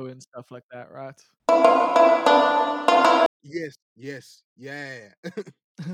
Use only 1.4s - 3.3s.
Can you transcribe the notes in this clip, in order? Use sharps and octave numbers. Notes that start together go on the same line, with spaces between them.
E4
F4
E4
D4
F4
E4